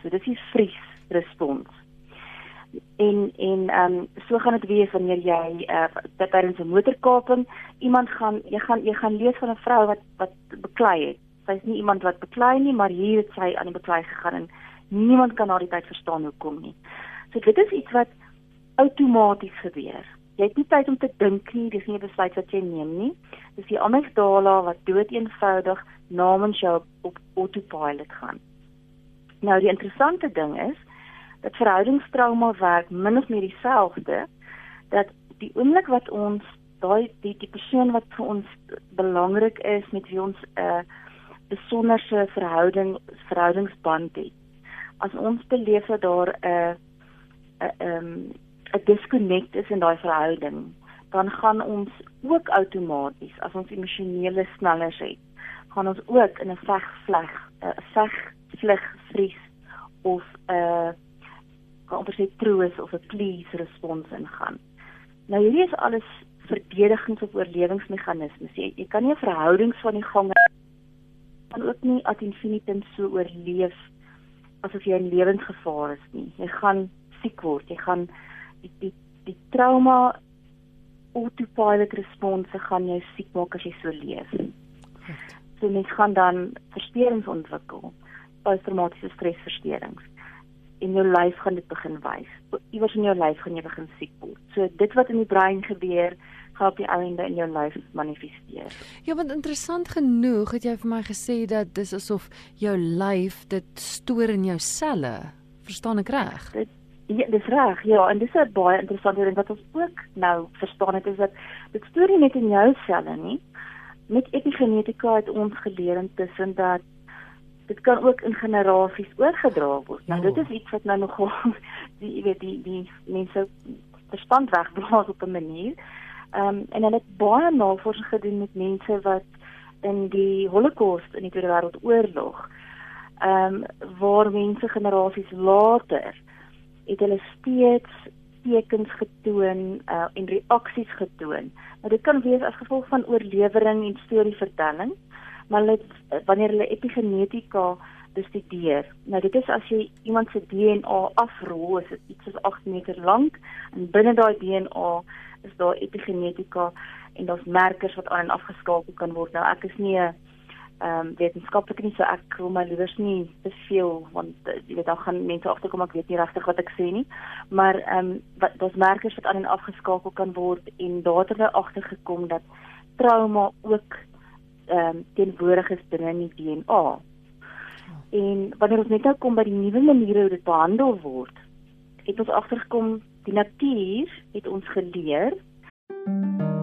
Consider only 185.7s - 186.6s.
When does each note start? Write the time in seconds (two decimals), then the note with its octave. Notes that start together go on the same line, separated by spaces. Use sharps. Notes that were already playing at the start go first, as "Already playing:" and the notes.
185.90 G4
186.06 G3
186.23 D4
186.39 D#3